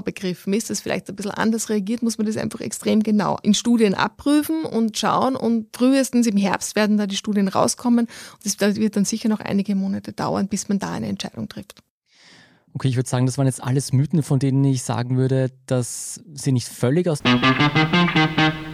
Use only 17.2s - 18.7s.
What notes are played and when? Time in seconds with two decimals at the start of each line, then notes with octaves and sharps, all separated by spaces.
17.26 B2
17.43 C3
17.60 D3
17.76 D#3
17.94 F3
18.16 D#3
18.38 D#3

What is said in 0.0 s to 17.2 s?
begriffen ist, das vielleicht ein bisschen anders reagiert, muss man das einfach extrem genau in Studien abprüfen und schauen. Und frühestens im Herbst werden da die Studien rauskommen. Und das wird dann sicher noch einige Monate dauern, bis man da eine Entscheidung trifft. Okay, ich würde sagen, das waren jetzt alles Mythen, von denen ich sagen würde, dass sie nicht völlig aus